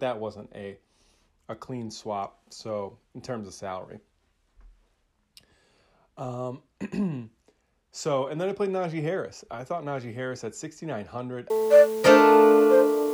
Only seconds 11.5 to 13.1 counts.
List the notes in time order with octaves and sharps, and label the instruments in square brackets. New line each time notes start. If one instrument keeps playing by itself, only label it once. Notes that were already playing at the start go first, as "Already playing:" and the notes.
Already playing: [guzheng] A3
[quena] D5
[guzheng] A3 D4 F4 A#4 D#5 [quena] C5
[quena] C5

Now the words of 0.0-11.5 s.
that wasn't a a clean swap. So in terms of salary. Um, So, and then I played Najee Harris. I thought Najee Harris at 6,900